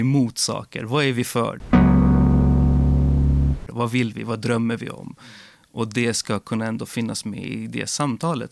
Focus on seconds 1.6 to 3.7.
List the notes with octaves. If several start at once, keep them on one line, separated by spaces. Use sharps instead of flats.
C#2 F#3 B3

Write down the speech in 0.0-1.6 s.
emot saker. Vad är vi för?